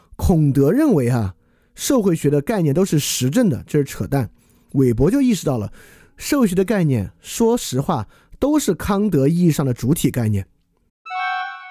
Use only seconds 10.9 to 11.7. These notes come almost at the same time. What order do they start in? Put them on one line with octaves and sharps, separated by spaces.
E6 F#5 C#6 G5